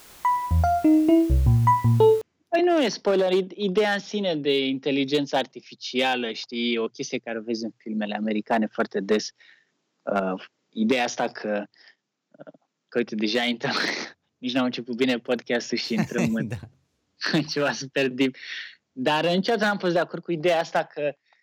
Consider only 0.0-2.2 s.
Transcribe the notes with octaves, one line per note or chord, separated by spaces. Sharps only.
B5
E2
F5
D#4
E4
C2
A#2
B5
A#2
A4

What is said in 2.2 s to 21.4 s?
Păi nu e spoiler, ideea în sine de inteligență artificială, știi, o chestie care o vezi în filmele americane foarte des. Uh, ideea asta că, uh, că uite, deja intrăm, nici n-am început bine podcastul și intrăm în, da. ceva super deep. Dar niciodată n-am fost de acord cu ideea asta că